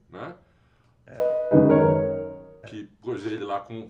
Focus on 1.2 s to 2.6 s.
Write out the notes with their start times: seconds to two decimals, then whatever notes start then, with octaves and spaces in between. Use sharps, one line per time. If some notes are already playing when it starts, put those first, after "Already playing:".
Already playing: B4 D#5
1.51 F#2 D#3 G#3 D#4 B4 D#5
1.69 A#4 C#5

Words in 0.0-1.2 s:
né? É.